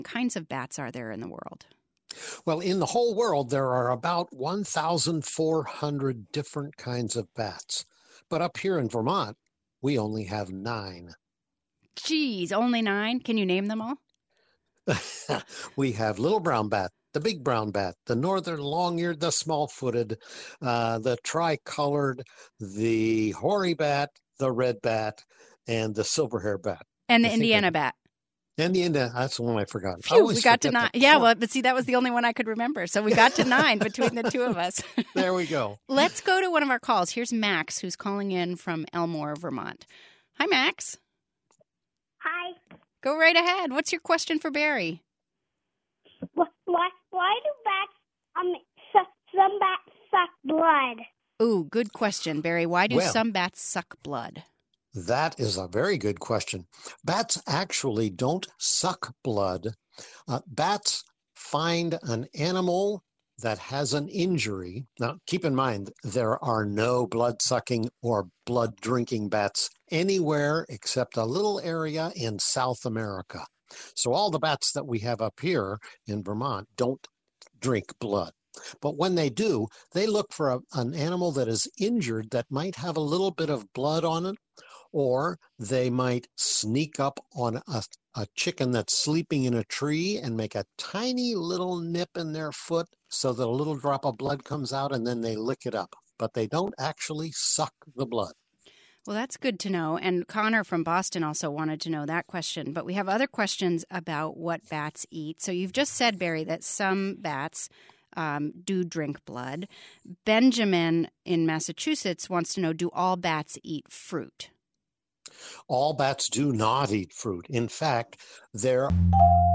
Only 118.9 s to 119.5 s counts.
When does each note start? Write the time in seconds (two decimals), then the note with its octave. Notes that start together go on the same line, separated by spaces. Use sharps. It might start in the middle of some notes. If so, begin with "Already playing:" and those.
Already playing: F2 F3
119.13 G5
119.19 F5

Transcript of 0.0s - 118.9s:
kinds of bats are there in the world? Well, in the whole world, there are about 1,400 different kinds of bats. But up here in Vermont, we only have nine. Geez, only nine? Can you name them all? we have little brown bat, the big brown bat, the northern long-eared, the small-footed, uh, the tricolored, the hoary bat, the red bat, and the silver hair bat. And the I Indiana I, bat. And the Indiana, that's the one I forgot. Phew, I we got to nine. Yeah, well, but see, that was the only one I could remember. So we got to nine between the two of us. there we go. Let's go to one of our calls. Here's Max, who's calling in from Elmore, Vermont. Hi, Max. Hi. Go right ahead. What's your question for Barry? Why, why do bats, um, some bats suck blood? Ooh, good question, Barry. Why do well, some bats suck blood? That is a very good question. Bats actually don't suck blood. Uh, bats find an animal that has an injury. Now, keep in mind, there are no blood sucking or blood drinking bats anywhere except a little area in South America. So, all the bats that we have up here in Vermont don't drink blood. But when they do, they look for a, an animal that is injured that might have a little bit of blood on it, or they might sneak up on a, a chicken that's sleeping in a tree and make a tiny little nip in their foot so that a little drop of blood comes out and then they lick it up. But they don't actually suck the blood. Well, that's good to know. And Connor from Boston also wanted to know that question. But we have other questions about what bats eat. So you've just said, Barry, that some bats um, do drink blood. Benjamin in Massachusetts wants to know do all bats eat fruit? All bats do not eat fruit. In fact, there